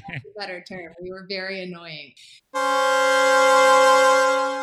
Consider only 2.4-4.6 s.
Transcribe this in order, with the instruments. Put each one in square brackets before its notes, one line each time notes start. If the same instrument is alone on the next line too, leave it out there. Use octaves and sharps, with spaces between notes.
[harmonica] C#4 C5